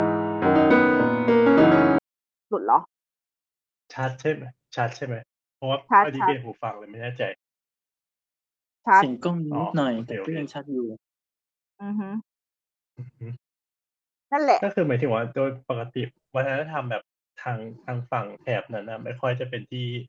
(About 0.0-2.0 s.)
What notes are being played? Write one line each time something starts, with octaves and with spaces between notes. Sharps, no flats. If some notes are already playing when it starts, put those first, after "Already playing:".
Already playing: G#2 E3 D#4
F#2 D#3
D#4
B3
A#2
A#3
C#4
F#2 C#3 E3 D#4
C#4